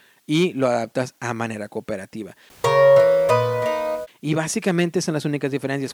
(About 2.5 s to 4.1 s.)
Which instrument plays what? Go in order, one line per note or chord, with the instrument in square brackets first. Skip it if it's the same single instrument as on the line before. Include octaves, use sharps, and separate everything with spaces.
[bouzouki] C#3 A#4 C#5
E3 A#3
A#2 B4 D#5
A#3 D#4